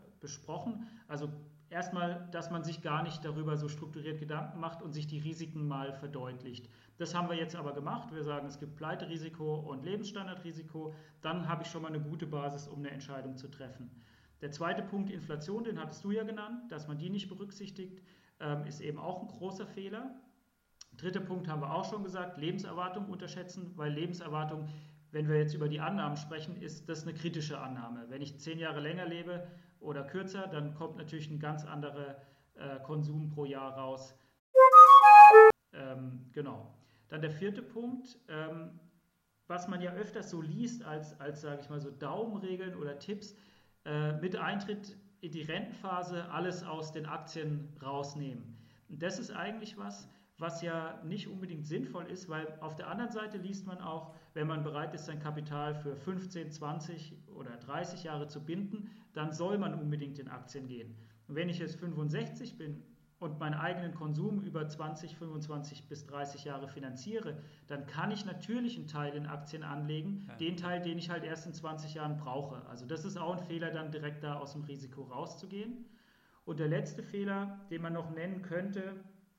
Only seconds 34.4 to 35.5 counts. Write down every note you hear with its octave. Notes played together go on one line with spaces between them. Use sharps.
C5
D#6
C#6
G#5
A4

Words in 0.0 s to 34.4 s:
besprochen. Also erstmal, dass man sich gar nicht darüber so strukturiert Gedanken macht und sich die Risiken mal verdeutlicht. Das haben wir jetzt aber gemacht. Wir sagen, es gibt Pleiterisiko und Lebensstandardrisiko. Dann habe ich schon mal eine gute Basis, um eine Entscheidung zu treffen. Der zweite Punkt, Inflation, den hattest du ja genannt, dass man die nicht berücksichtigt, ähm, ist eben auch ein großer Fehler. Dritter Punkt haben wir auch schon gesagt, Lebenserwartung unterschätzen, weil Lebenserwartung wenn wir jetzt über die Annahmen sprechen, ist das eine kritische Annahme. Wenn ich zehn Jahre länger lebe oder kürzer, dann kommt natürlich ein ganz anderer äh, Konsum pro Jahr raus.